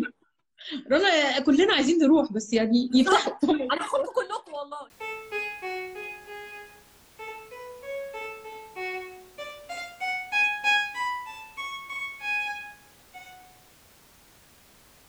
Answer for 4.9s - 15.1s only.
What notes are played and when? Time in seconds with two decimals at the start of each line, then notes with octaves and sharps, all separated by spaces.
5.00 A4
5.31 G#4
5.62 F#4
5.94 G#4
6.26 G#4
7.19 A4
7.51 B4
7.82 C#5
8.14 A4
8.44 A4
8.76 F#4
9.38 D5
9.69 F5
10.00 F#5
10.32 G#5
10.64 G#5
10.94 B5
11.26 A5
11.57 C#6
11.89 C#6
12.20 G#5
13.14 F#5